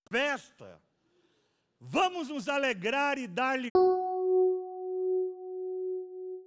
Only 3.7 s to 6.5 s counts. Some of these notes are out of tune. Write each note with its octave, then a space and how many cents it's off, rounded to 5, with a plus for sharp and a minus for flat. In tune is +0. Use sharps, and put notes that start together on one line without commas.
F#4 +0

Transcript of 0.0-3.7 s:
festa. Vamos nos alegrar e dar-lhe